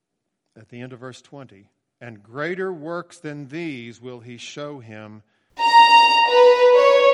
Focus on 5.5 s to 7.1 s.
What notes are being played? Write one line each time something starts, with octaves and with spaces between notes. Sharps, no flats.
A#5
B4
C#5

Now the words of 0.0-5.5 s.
at the end of verse 20 and greater works than these will he show him